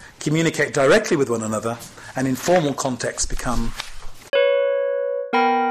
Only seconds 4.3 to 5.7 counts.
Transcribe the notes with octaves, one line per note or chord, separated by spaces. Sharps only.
B4 C#5
B3 A#4 G5 B5 A#6